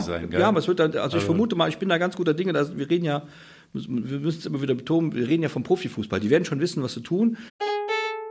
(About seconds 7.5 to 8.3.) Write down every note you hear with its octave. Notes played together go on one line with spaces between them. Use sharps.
G#4
A4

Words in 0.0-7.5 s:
sein. Gell? ja, aber es wird dann, also ich vermute mal, ich bin da ganz guter Dinge, dass wir reden ja, wir müssen es immer wieder betonen, wir reden ja vom Profifußball. Die werden schon wissen, was sie tun.